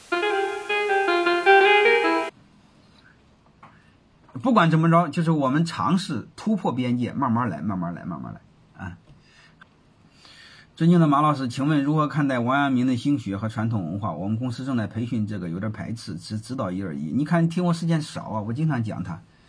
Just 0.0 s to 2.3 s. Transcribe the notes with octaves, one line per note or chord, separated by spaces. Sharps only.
F4
G#4
G4
G#4
G4
F4
F4
G4
G4
G#4
A#4
E4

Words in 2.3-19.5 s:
不管怎么着，就是我们尝试突破边界，慢慢来，慢慢来，慢慢来！尊敬的马老师，请问如何看待王阳明的心学和传统文化？我们公司正在培训这个，有点排斥，只知道一而已。你看，听我时间少啊，我经常讲他。